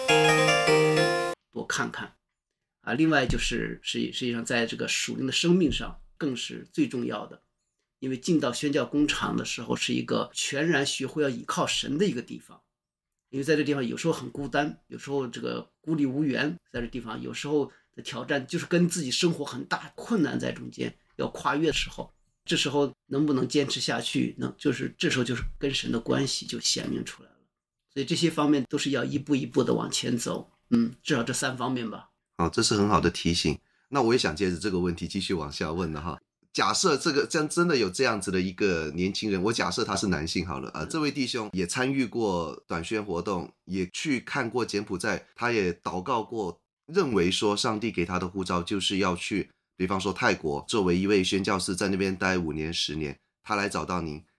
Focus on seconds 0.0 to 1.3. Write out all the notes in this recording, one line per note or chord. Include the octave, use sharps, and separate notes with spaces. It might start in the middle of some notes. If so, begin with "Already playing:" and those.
Already playing: C4
D#3 F5 G#5
G#5
D#5 G5
C4
D5 F5
D#3 G4
C4 F4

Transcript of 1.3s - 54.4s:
多看看，啊，另外就是实实际上在这个属灵的生命上更是最重要的，因为进到宣教工厂的时候是一个全然学会要依靠神的一个地方，因为在这地方有时候很孤单，有时候这个孤立无援，在这地方有时候。挑战就是跟自己生活很大困难在中间要跨越的时候，这时候能不能坚持下去，能就是这时候就是跟神的关系就显明出来了。所以这些方面都是要一步一步的往前走。嗯，至少这三方面吧。好，这是很好的提醒。那我也想接着这个问题继续往下问了哈。假设这个真真的有这样子的一个年轻人，我假设他是男性好了啊，这位弟兄也参与过短宣活动，也去看过柬埔寨，他也祷告过，认为说上帝给他的护照就是要去，比方说泰国，作为一位宣教士在那边待五年十年，他来找到您，